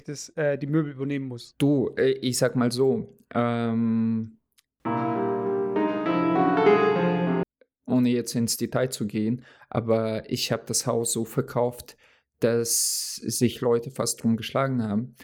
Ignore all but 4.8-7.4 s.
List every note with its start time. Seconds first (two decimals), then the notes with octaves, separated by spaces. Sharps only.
4.85 A#2 E4
5.15 G3
5.46 G3
5.76 G#3 D#4
6.06 F3 E4
6.35 C#3 F#4
6.57 A4
6.66 G#3 G#4
6.96 F3
7.27 C3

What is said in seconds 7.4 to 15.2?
ohne jetzt ins Detail zu gehen, aber ich habe das Haus so verkauft, dass sich Leute fast drum geschlagen haben.